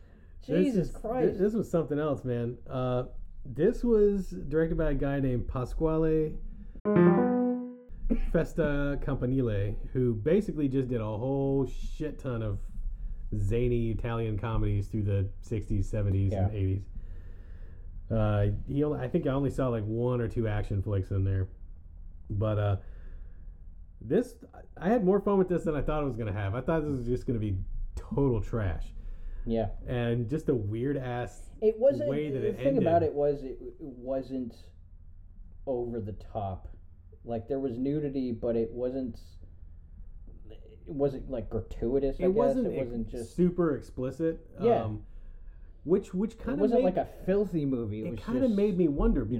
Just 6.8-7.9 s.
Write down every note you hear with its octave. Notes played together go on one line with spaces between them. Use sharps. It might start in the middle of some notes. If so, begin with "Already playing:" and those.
G#3
F3
G3
B3